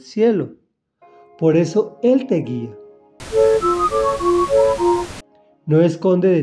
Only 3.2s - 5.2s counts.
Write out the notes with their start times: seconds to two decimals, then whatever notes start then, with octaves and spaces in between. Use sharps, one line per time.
3.33 A4 C#5
3.61 F4 E6
3.76 D#6
3.90 A4 C#5 D6
4.04 C#6
4.19 F4 C#6
4.34 C#6
4.48 A4 C#5
4.57 A#5
4.62 B5
4.77 F4 A#5